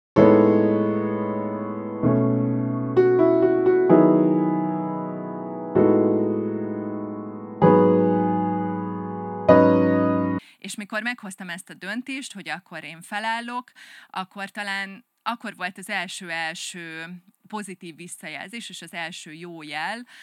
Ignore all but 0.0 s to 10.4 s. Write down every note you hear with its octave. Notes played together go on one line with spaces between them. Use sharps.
A2 G#3 B3 D#4 A4 C#5
B2 A3 C#4
F#4
E4
F#4
F#4
D#3 F#3 B3 D#4 E4 G#4
A2 G#3 B3 D#4 F#4 A4
G#2 F#3 B3 G#4 B4
G#2 F#3 C#4 B4 D#5